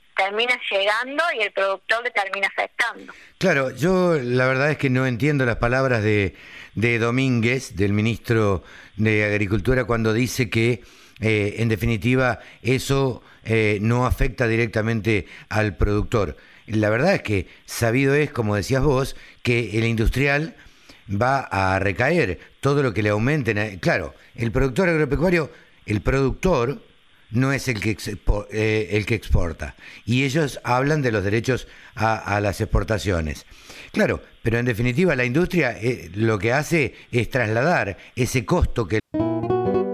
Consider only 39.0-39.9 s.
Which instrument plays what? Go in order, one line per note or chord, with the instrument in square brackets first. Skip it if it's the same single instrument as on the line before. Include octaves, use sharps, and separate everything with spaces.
[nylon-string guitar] D#4
A#2 E4
F4
F#4
G3 B3
F#4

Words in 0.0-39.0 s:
termina llegando y el productor le termina afectando. Claro, yo la verdad es que no entiendo las palabras de, de Domínguez, del ministro de Agricultura, cuando dice que eh, en definitiva eso eh, no afecta directamente al productor. La verdad es que sabido es, como decías vos, que el industrial va a recaer todo lo que le aumenten. Claro, el productor agropecuario, el productor no es el que, eh, el que exporta. Y ellos hablan de los derechos a, las exportaciones. Claro, pero en definitiva la industria eh, lo que hace es trasladar ese costo que